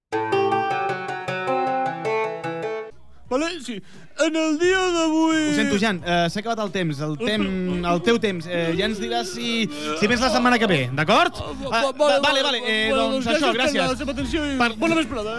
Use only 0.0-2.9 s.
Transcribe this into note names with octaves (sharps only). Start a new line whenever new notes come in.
A2
G4
G4
F#3
F#3
F#3
F#3
C4
F#3
E3
A3
E3
E3
A3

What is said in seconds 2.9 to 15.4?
Vale? Sí. En el dia d'avui... Ho sento, Jan, uh, s'ha acabat el temps, el, tem, el teu temps. Uh, ja ens diràs si, si vens la setmana que ve, d'acord? Uh, vale, vale, vale, eh, doncs doncs això, gràcies per la atenció i bona vesprada,